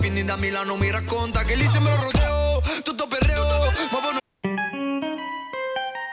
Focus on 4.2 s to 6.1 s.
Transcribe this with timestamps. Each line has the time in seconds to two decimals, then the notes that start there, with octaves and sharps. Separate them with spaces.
4.44 G3
4.58 G#5
4.73 C#4
5.02 D#4
5.18 B5
5.53 C5
5.76 G5
5.95 A#5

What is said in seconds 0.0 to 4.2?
quindi da Milano mi racconta Che lì sembra un rodeo Tutto perreo Muovono